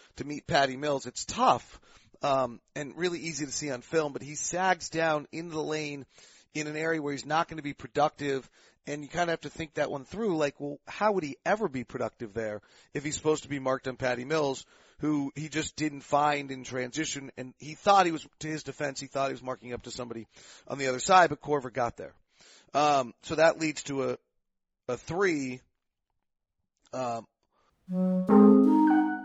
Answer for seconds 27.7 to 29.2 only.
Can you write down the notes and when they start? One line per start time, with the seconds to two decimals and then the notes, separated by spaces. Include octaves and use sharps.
27.89 F#3
28.29 G#3 C4 G#4 A4
28.65 D#4
28.87 F#5 F#6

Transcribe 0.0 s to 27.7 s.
to meet Patty Mills. It's tough, um, and really easy to see on film, but he sags down into the lane in an area where he's not going to be productive and you kind of have to think that one through like well how would he ever be productive there if he's supposed to be marked on Patty Mills who he just didn't find in transition and he thought he was to his defense he thought he was marking up to somebody on the other side but Korver got there. Um, so that leads to a a 3 um,